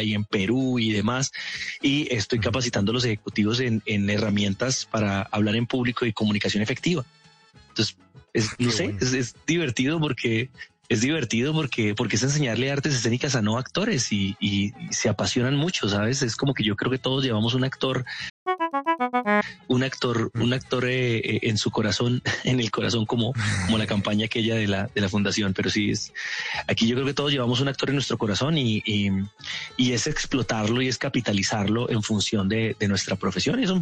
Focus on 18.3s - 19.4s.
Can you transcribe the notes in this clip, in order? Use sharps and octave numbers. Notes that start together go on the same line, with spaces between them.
F#4
E4
C#4
E4
B3
B3
G#3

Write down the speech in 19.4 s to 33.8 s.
un actor, un actor eh, eh, en su corazón, en el corazón como, como la campaña aquella de la, de la fundación, pero sí es, aquí yo creo que todos llevamos un actor en nuestro corazón y, y, y es explotarlo y es capitalizarlo en función de, de nuestra profesión y eso me